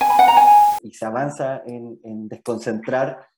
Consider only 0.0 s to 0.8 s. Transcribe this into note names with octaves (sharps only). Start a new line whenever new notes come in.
G#5
B5
F#5
A#5
G#5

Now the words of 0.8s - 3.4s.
se avanza en, desconcentrar